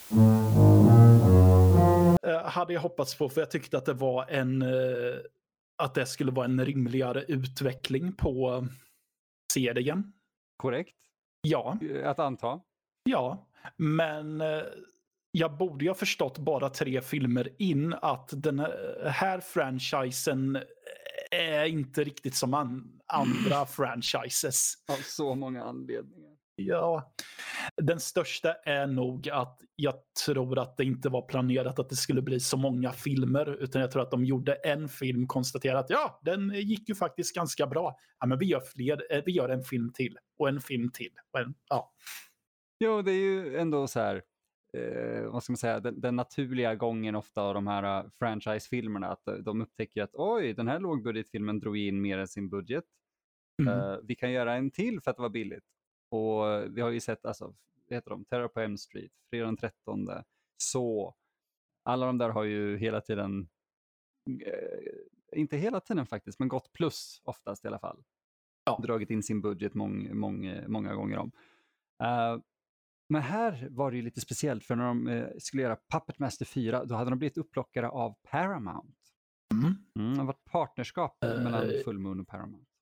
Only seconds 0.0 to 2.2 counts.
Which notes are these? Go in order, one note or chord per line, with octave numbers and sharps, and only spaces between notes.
A2
G#1
A#2
F#2
F3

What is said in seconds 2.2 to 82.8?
eh, hade jag hoppats på för jag tyckte att det var en eh, att det skulle vara en rimligare utveckling på serien. Korrekt. Ja, Eh, Att anta. ja, men eh, jag borde ju ha förstått bara tre filmer in att den här franchisen är inte riktigt som an- andra franchises. Av så många anledningar. Ja, den största är nog att jag tror att det inte var planerat att det skulle bli så många filmer, utan jag tror att de gjorde en film, konstaterade att ja, den gick ju faktiskt ganska bra. Ja, men vi gör fler, eh, vi gör en film till och en film till. En, ja. Jo, det är ju ändå så här, eh, vad ska man säga, den, den naturliga gången ofta av de här uh, franchise-filmerna, att eh, de upptäcker att oj, den här lågbudgetfilmen drog in mer än sin budget. Mm. Eh, vi kan göra en till för att det var billigt. Och eh, vi har ju sett, alltså, heter de, Terror på M Street, Fredag den 13, så alla de där har ju hela tiden, eh, inte hela tiden faktiskt, men gått plus oftast i alla fall. Ja. Dragit in sin budget mång, mång, många gånger om. Eh, men här var det ju lite speciellt för när de eh, skulle göra Puppet Master 4, då hade de blivit upplockade av Paramount. Mm. Mm, det har varit partnerskap Eh, mellan Full Moon och Paramount.